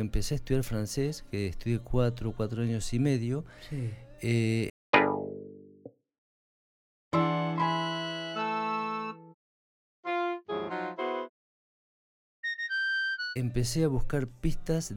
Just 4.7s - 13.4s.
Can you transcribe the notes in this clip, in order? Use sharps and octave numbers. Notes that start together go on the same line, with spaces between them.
G1 G3 D4 G#4 A#4 B4
E3 D4 G#4 D5 F#5 C6 E6
E5 G#5 B5 C6 F#6
A3 A4 E6
F4
D#2 G#2 F3 F#3 E4 G#4
F3 F#3 D#4 F4
B3 E4 F#4 G#4 B4 C5
A#6
A#6
G6
F#6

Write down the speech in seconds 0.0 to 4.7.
empecé a estudiar francés, que estudié cuatro, cuatro años y medio, eh,